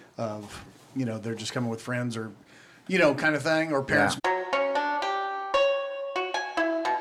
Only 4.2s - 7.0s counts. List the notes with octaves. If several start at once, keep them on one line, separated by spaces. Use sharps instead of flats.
F#3
C#4
D4
G4
C#5
F#4
G#5
E4
B2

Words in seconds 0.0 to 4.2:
of you know they're just coming with friends or, you know, kind of thing, or parents Yeah.